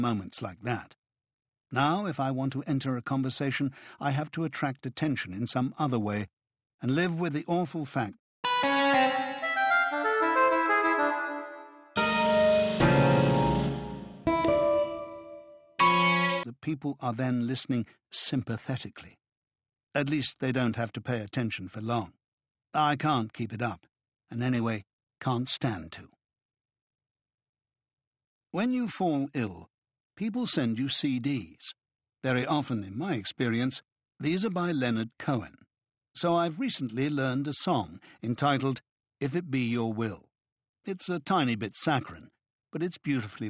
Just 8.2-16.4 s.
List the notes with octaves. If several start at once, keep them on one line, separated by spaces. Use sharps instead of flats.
B4
C#4
C4
E5
G5
F5
D4
A4
E4
C5
E4
G#4
E4
D4
G3 A3 A#4 D#5
B1 A#2 C#3 E3 F3 G#5 A#5
E4
D5
F3 C#4 B5 C#6